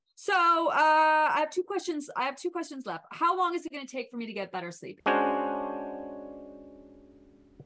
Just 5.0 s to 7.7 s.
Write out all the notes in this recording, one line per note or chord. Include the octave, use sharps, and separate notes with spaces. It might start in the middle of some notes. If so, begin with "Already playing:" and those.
G#3 C#4 D4 F#4 C5 C#5